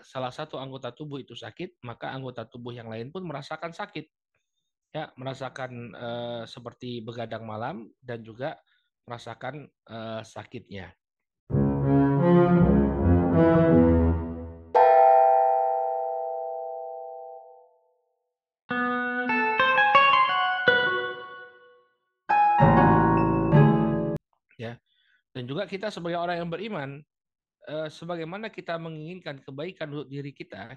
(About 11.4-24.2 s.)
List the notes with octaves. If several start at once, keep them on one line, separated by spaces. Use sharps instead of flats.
C#2
C#3
F3
C#2
F2
E3
E2
A#4 B4 E5 F5 G5 A5
B3
A4
C5
G#5
C#5
C6
F#5
B4
F#4
G#5 A5 E6 G6
A1 C#3 A#3 A#5
C#4 F#4
E7
D3 A3 G#4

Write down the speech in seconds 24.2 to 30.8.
Ya dan juga kita sebagai orang yang beriman uh, sebagaimana kita menginginkan kebaikan untuk diri kita